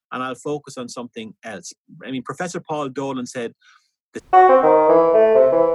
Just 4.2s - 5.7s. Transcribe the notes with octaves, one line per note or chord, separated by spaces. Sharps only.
F#4
C4
D#3
E3
A3
C3
E3